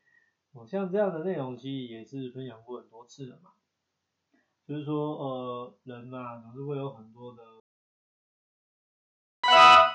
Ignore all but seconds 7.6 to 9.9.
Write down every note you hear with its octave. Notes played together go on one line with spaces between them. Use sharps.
E5 F#5 B5 D#6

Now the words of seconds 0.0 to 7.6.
我像这样的内容其实也是分享过很多次了嘛。就是说，呃，人嘛总是会有很多的